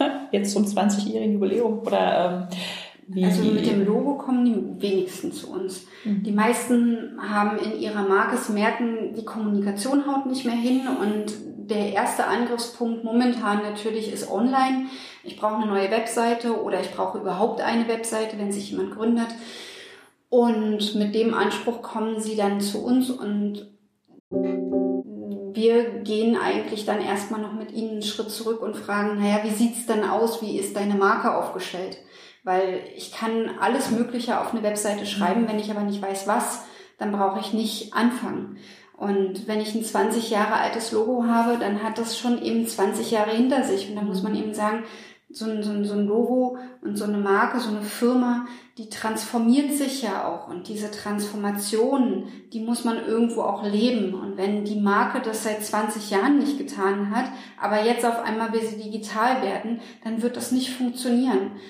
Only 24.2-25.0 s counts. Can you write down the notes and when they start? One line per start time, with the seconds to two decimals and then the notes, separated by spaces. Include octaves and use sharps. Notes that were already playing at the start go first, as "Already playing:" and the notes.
24.31 F#3 C4 G4 D5
24.72 F#3 C4 G4 D5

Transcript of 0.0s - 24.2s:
jetzt zum 20-jährigen Jubiläum oder ähm, wie? Also mit dem Logo kommen die wenigsten zu uns. Mhm. Die meisten haben in ihrer Marke, sie merken, die Kommunikation haut nicht mehr hin und der erste Angriffspunkt momentan natürlich ist online. Ich brauche eine neue Webseite oder ich brauche überhaupt eine Webseite, wenn sich jemand gründet. Und mit dem Anspruch kommen sie dann zu uns und